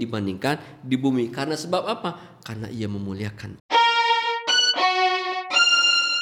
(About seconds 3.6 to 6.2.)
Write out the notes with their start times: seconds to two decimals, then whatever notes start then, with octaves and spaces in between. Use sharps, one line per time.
3.71 A#4
4.47 F#6
4.78 F#4
5.52 F6